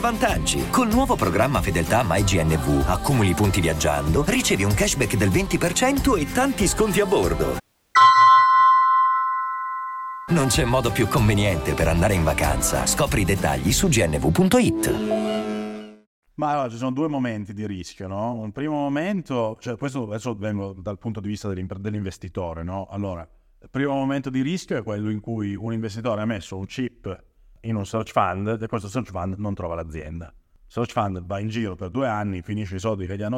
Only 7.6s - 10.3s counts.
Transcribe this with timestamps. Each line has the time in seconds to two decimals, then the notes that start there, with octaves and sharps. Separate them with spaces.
7.95 C6 E6 F#6 B6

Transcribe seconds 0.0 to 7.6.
vantaggi. Col nuovo programma Fedeltà MyGNV accumuli punti viaggiando, ricevi un cashback del 20% e tanti sconti a bordo.